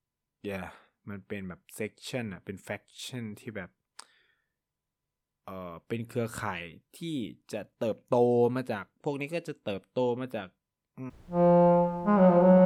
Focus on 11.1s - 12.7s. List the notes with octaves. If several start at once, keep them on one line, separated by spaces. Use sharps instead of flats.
F3
G#3
F#3
F3
F#3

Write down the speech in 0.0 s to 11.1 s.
อย่า มันเป็นแบบ section อะเป็น faction ที่แบบ เออเป็นเครือข่ายที่จะเติบโตมาจาก พวกนี้ก็จะเติบโตมาจาก